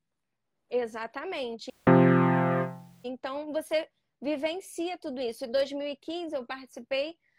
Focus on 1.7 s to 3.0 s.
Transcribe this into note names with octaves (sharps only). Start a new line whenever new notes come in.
C3 F3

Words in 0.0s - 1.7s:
exatamente.